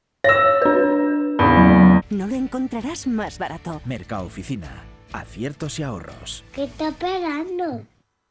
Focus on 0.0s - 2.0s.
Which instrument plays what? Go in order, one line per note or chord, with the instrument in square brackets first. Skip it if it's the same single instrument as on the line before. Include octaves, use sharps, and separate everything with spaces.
[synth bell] C#5 [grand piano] E6 A#6
[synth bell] D4 B4
[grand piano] E2 C#3 [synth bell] B5
[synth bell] F#3